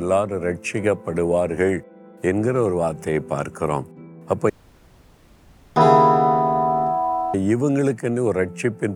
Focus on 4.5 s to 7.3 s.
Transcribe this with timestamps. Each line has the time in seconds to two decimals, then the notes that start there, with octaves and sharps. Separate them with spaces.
5.76 D#2 C#3 B3 E4 B5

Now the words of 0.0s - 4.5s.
எல்லாரும் ரட்சிக்கப்படுவார்கள் என்கிற ஒரு வார்த்தையை பார்க்கிறோம். அப்ப